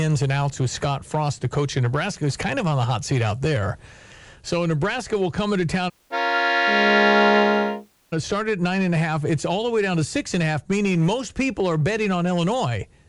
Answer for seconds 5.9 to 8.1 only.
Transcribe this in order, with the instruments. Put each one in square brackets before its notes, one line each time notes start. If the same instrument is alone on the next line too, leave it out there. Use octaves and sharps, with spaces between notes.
[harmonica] C#4 F4 A#4
[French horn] G#3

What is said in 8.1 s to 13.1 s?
It started at nine and a half. It's all the way down to six and a half, meaning most people are betting on Illinois